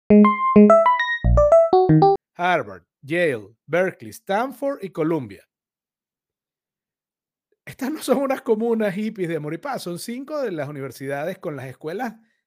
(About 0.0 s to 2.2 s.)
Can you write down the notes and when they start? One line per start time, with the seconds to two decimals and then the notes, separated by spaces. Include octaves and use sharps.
0.10 G#3
0.25 C6
0.56 G#3
0.70 E5
0.86 B5
1.00 A#6
1.25 A#1
1.37 D5
1.52 E5
1.73 F#4
1.89 D#3
2.02 G4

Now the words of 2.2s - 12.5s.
Harvard, Yale, Berkeley, Stanford y Columbia. Estas no son unas comunas hippies de amor y son cinco de las universidades con las escuelas